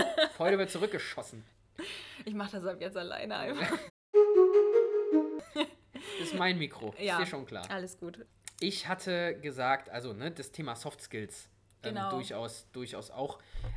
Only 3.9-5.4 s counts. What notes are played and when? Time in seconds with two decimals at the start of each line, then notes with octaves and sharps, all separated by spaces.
4.14 G#4
4.34 F#4
4.53 G#4
4.73 A#4
4.92 G#4
5.12 D#4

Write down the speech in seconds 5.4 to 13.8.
Das ist mein Mikro, ja, ist dir schon klar. Alles gut. Ich hatte gesagt, also ne, das Thema Soft Skills ähm, genau. durchaus, durchaus auch